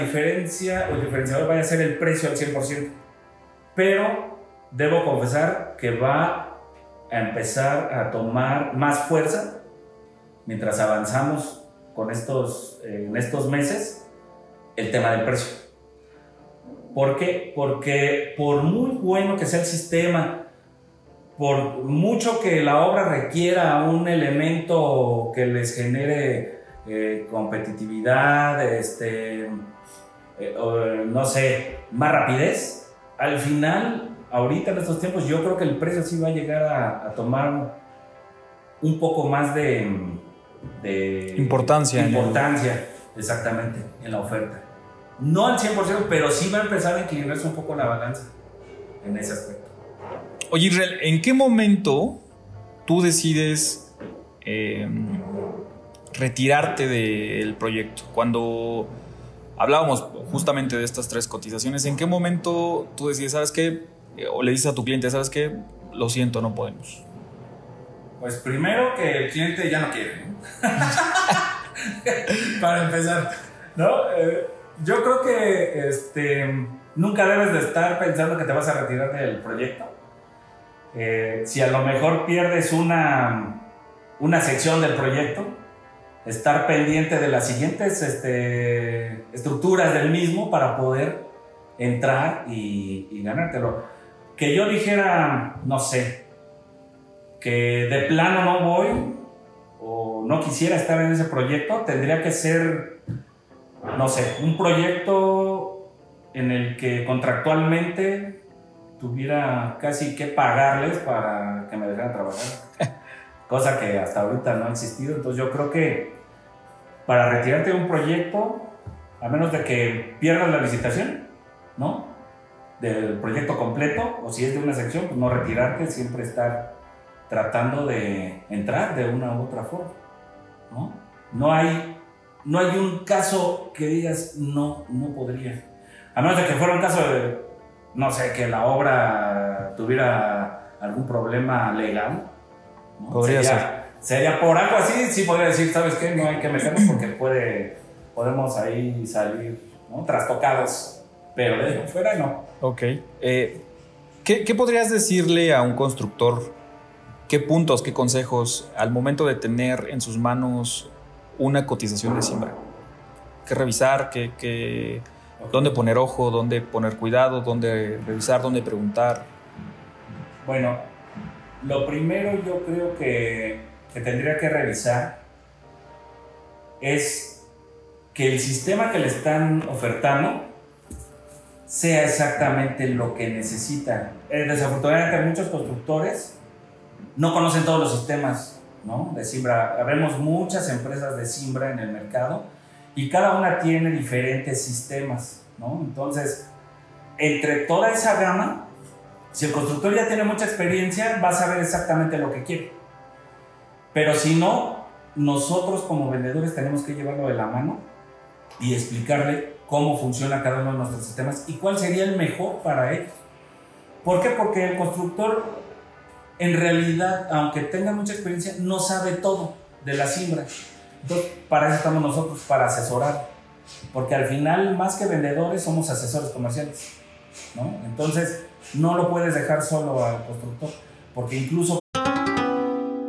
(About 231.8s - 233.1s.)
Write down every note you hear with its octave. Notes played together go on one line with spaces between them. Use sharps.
C4
C#4
E4
G4
B3